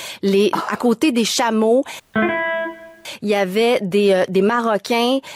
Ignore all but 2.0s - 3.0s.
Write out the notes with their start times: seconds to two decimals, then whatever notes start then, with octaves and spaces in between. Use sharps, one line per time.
2.16 A3
2.22 F4
2.29 E4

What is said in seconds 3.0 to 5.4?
il y avait des, euh, des Marocains